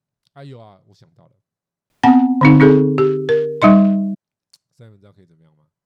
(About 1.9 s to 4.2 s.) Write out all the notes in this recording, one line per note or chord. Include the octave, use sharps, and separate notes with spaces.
B3 C4 F#5 A5
D3 C4 D#4
C4 D#4 G#4 A4
G4
A#4
G3 D#4 D#5 C6